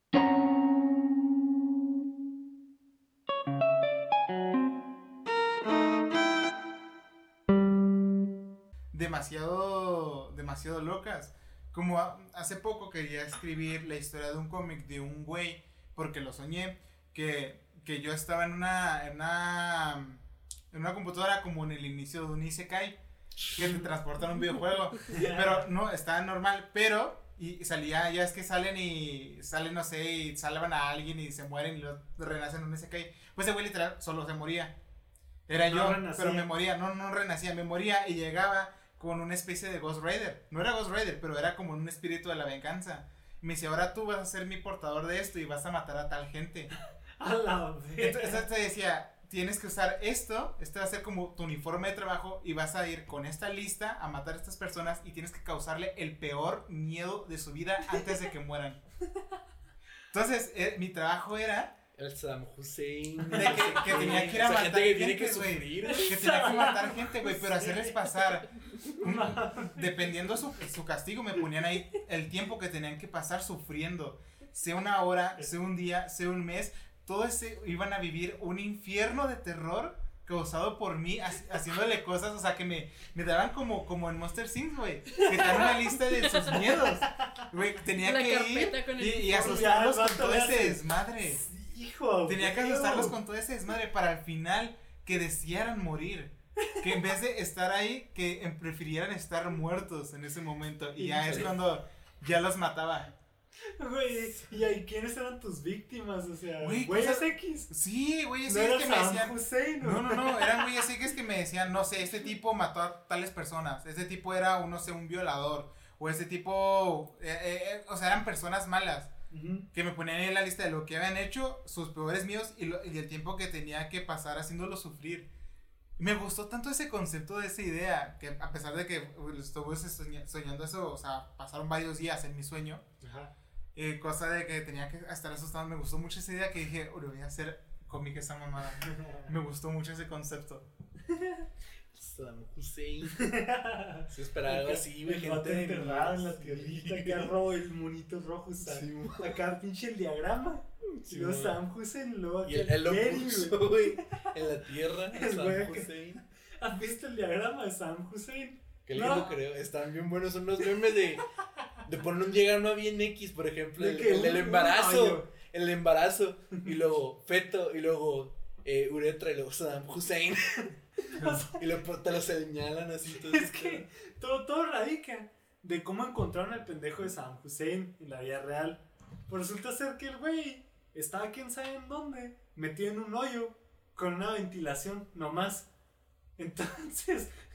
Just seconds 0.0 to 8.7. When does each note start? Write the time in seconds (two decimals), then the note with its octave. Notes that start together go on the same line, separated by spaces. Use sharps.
0.14 C4 C#4 C#5 F#5 G5 A#5
3.29 C#5
3.47 C#3
3.61 E5
3.83 D5
4.12 G#5
4.29 F#3
4.54 C4
5.27 A#4
5.64 A3 D#4
6.10 E4 G5
7.49 G3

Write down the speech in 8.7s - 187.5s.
demasiado, demasiado locas. Como a- hace poco quería escribir la historia de un cómic de un güey, porque lo soñé, que, que yo estaba en una, en una, en una computadora como en el inicio de un Isekai, que te transportan a un videojuego. Pero no, estaba normal, pero y salía, ya es que salen y salen, no sé, y salvan a alguien y se mueren y lo renacen en un SK. Pues ese güey literal solo se moría. Era No yo, renacía. pero me moría, no, no renacía, me moría y llegaba con una especie de Ghost Rider. No era Ghost Rider, pero era como un espíritu de la venganza. Me dice, ahora tú vas a ser mi portador de esto y vas a matar a tal gente. A la vez. Entonces te decía, tienes que usar esto, este va a ser como tu uniforme de trabajo y vas a ir con esta lista a matar a estas personas y tienes que causarle el peor miedo de su vida antes de que mueran. Entonces, eh, mi trabajo era El Saddam Hussein. de que, que tenía que ir a O sea, matar gente que tiene gente, que güey. sufrir. Que tenía que matar gente, güey, pero hacerles pasar. dependiendo su, su castigo, me ponían ahí el tiempo que tenían que pasar sufriendo. Sea una hora, sea un día, sea un mes. Todo ese iban a vivir un infierno de terror causado por mí ha- haciéndole cosas, o sea, que me, me daban como, como en Monster Things, güey. Que te dan una lista de sus miedos. Güey, tenía La que ir con el y, y el con todo ese desmadre. Hijo, Tenía que asustarlos con todo ese desmadre para al final que desearan morir. Que en vez de estar ahí, que em- prefirieran estar muertos en ese momento. Y ya es cuando ya los mataba. Güey, ¿y ahí quiénes eran tus víctimas? O sea, Güey, cosas- X. Sí, güey, No es que me decían. Hussein, No, no, no, eran güeyes así que me decían, no sé, este tipo mató a tales personas, este tipo era, un, no sé, un violador, o este tipo, eh, eh, eh, o sea, eran personas malas, Ujú. que me ponían en la lista de lo que habían hecho, sus peores míos y, lo- y el tiempo que tenía que pasar haciéndolo sufrir. Me gustó tanto ese concepto de esa idea, que a pesar de que estuve soña- soñando eso, o sea, pasaron varios días en mi sueño, Ajá. eh, cosa de que tenía que estar asustado, me gustó mucho esa idea que dije, "Oh, lo voy a hacer cómic esa mamada. Me gustó mucho ese concepto. Saddam Hussein. Se esperaba algo así, güey. El Gente enterrado en la tierrita, acá rojo, el monito rojo. Sí, Acá pinche el diagrama. Sí, y luego Sam Hussein, y luego Y acá él, él lo puso, güey. En la tierra. El Saddam que- Hussein. ¿Has visto el diagrama de Sam Hussein? Que No. lindo creo. Están bien buenos. Son los memes de. De poner un diagrama bien X, por ejemplo. De El, que el del un- embarazo. El embarazo. Y luego feto. Y luego eh, uretra. Y luego Saddam Hussein. y luego te lo señalan así. todo Es que pedo. todo, todo radica de cómo encontraron al pendejo de Sam Hussein en la vida real. Pues resulta ser que el güey estaba quién sabe en dónde, metido en un hoyo con una ventilación nomás. Entonces